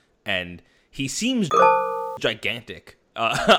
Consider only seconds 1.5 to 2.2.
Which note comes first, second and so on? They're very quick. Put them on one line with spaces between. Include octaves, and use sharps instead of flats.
D#6 A#4 D6 C5 A5